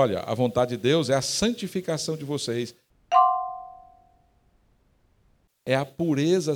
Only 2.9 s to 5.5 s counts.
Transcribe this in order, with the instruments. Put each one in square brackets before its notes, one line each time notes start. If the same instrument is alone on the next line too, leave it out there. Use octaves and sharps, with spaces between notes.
[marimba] F5 F#5 C6 D6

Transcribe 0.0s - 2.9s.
olha, a vontade de Deus é a santificação de vocês,